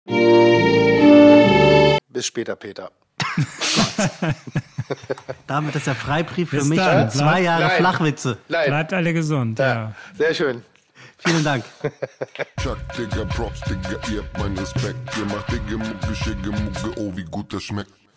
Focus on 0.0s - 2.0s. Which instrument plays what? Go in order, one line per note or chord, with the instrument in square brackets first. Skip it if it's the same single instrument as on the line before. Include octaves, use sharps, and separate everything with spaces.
[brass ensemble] A#2 G3 D4 F4 [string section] A#4
[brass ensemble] A1 A2 G3
[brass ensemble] A#2 G3 D4 [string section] A4
[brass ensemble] D2 C#3 G3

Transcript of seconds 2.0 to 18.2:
Bis später, Peter. Damit ist der Freibrief für Bis mich dann. für zwei Jahre Nein. Flachwitze. Nein. Bleibt alle gesund. Ja. ja. Sehr schön. Vielen Dank. Chuck, Digga, Props, Digga, ihr habt meinen Respekt. Ihr macht Digga, Mucke, Schicke, Mucke, oh, wie gut das schmeckt.